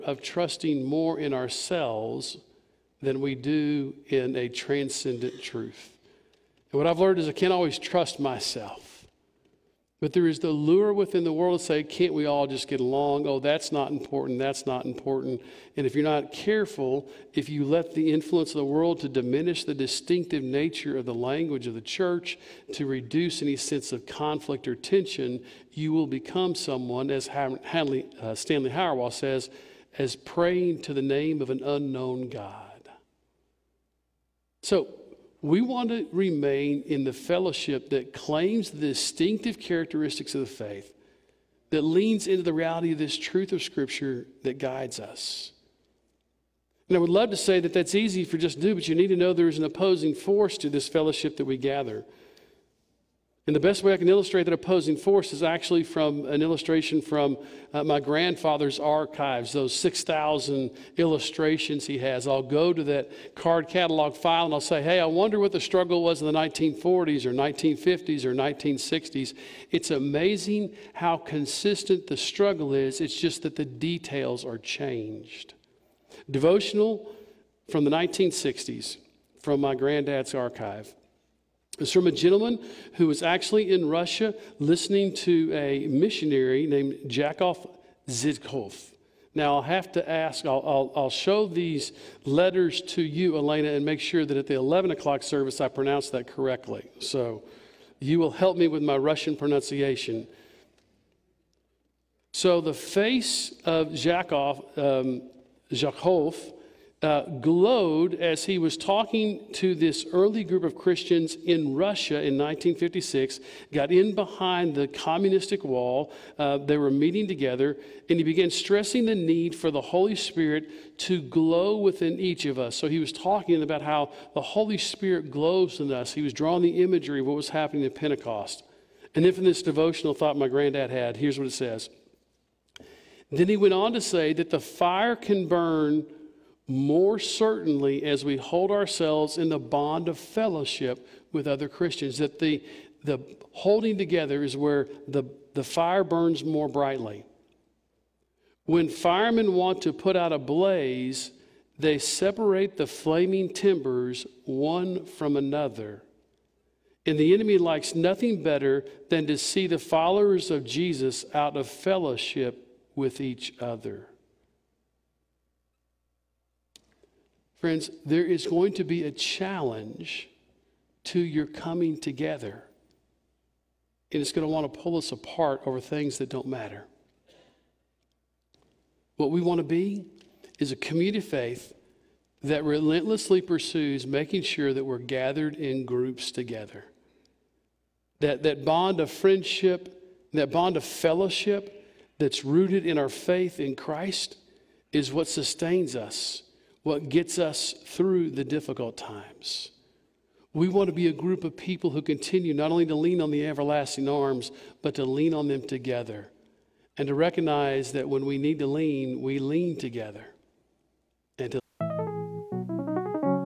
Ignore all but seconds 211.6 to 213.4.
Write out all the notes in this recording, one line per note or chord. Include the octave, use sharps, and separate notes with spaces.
A2 E3 E5
D#5
A4
G#4
B2 F#3 F#4
E4
C#4
D#4
F#4
G#4
D#4
C#3 F#3 C#4